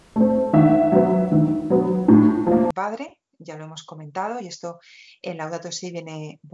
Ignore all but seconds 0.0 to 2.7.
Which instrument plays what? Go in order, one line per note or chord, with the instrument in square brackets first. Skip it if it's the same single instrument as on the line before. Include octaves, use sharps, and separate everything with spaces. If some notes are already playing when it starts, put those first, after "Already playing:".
[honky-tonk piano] A3 C4
D#3 E5 F#5
F#3 B3
D#3
F#3 B3
A2
F3
A#3